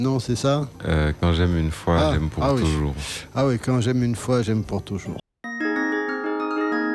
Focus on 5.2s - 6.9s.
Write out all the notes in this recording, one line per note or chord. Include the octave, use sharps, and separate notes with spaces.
A#3 A#6
D#4 G#4 G#6
C4 A#6
G#4 G#6
C4 F6
D#4 G#4
C4 D#6
F6
D#4 G#4 A#6
A#3 G#6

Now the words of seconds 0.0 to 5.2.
non, c'est ça? Euh, quand j'aime une fois, Ah, j'aime pour ah oui. toujours. Ah oui, quand j'aime une fois, j'aime pour toujours.